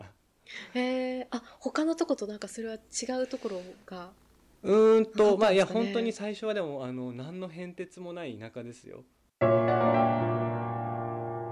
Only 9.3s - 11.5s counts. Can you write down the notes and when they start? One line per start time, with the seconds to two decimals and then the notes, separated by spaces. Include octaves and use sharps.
9.41 A#2 C#5 E5
9.68 D5 F#5
9.81 A#3 D4
9.94 E5 G5
10.20 A#2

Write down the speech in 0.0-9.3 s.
うんへえあ他のとことなんかそれは違うところが。うーんとまあいや本当に最初はでもあの何の変哲もない田舎ですよ。